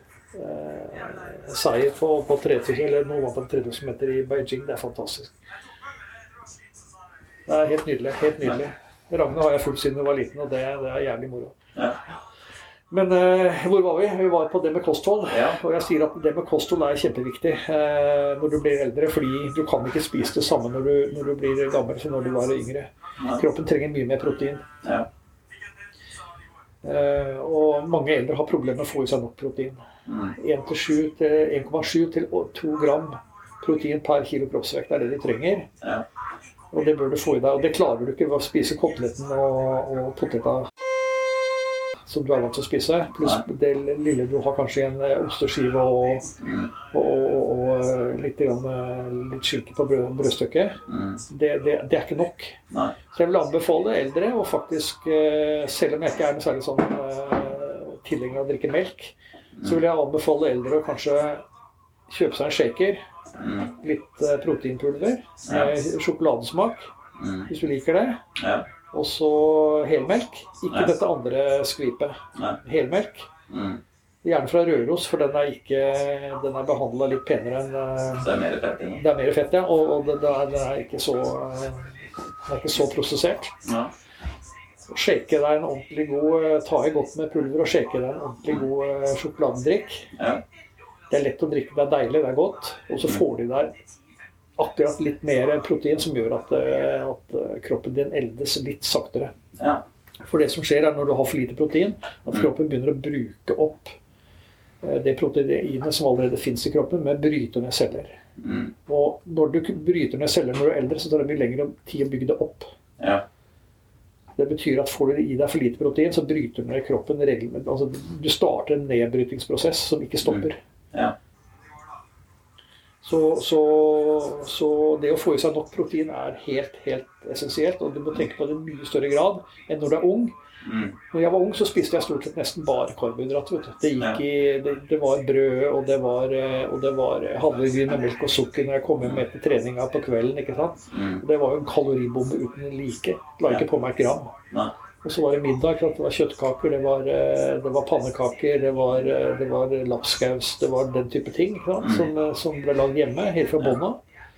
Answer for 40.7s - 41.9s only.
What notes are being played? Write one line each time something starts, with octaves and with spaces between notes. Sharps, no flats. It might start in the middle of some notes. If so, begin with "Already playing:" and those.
C5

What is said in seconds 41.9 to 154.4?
som du er vant til å spise. Pluss det lille du har kanskje i en eh, osteskive og, Mm. og, og, og eh, litt, grann, eh, litt skinke på brød, brødstykket. Mm. Det, det, det er ikke nok. Så jeg vil anbefale eldre, å faktisk, selv om jeg ikke er noe særlig sånn tilhenger av å drikke melk, så vil jeg anbefale eldre å kanskje kjøpe seg en shaker. Mm. Litt proteinpulver sjokoladesmak, Mm. hvis du liker det. Ja. Og så helmelk. Ikke Ja. dette andre skvipet. Nei. Helmelk. Mm. Gjerne fra Røros, for den er, ikke, den er behandla litt penere enn eh, Så det er mer fett i den. Det er mer fett, ja. Og, og det, det, er, ikke så Det Den er ikke så prosessert. Ja. Shake deg en ordentlig god eh, Ta i godt med pulver og shake deg en ordentlig god eh, sjokoladedrikk. Ja. Det er lett å drikke, det er deilig, det er godt. Og så får de deg akkurat litt mer protein som gjør at, eh, at eh, kroppen din eldes litt saktere. Ja. For det som skjer er når du har for lite protein, at kroppen begynner å bruke opp eh, det proteinet som allerede finnes i kroppen, med bryter ned celler. Mm. Og når du bryter ned celler når du er eldre, så tar det mye lengre tid å bygge det opp. Ja. Det betyr at får du i deg for lite protein, så bryter du ned kroppen regelmessig. Altså, du starter en nedbrytingsprosess som ikke stopper. Ja. Så, så, så det å få i seg nok protein er helt, helt essensielt. Og du må tenke på det i mye større grad enn når du er ung. Mm. Når jeg var ung, så spiste jeg stort sett nesten bare karbohydrater. vet du. Det, gikk i, det, det var brød, og det var, eh, og det var havregryn med melk og sukker når jeg kom hjem etter treninga på kvelden. ikke sant? Mm. Og Det var jo en kaloribombe uten like. La ikke på meg et gram. Nei. Og så var det middag. Det var kjøttkaker, det var, eh, det var pannekaker, det var, eh, det var lapskaus, det var den type ting ikke? Som, eh, som ble lagd hjemme, helt fra bånn av.